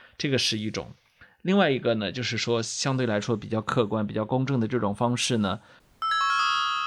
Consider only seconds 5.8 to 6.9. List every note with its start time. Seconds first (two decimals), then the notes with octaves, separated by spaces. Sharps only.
6.02 E6
6.11 G#6
6.21 C#6
6.30 F6
6.39 D#6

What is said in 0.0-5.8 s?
这个是一种。另外一个呢，就是说相对来说比较客观、比较公正的这种方式呢，